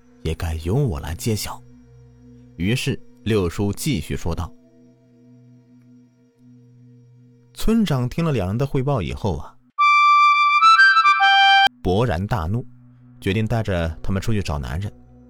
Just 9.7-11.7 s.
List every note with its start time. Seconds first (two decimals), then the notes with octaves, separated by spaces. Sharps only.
9.79 D6
10.61 E6
10.78 G6
10.95 E6
11.03 D6
11.20 G5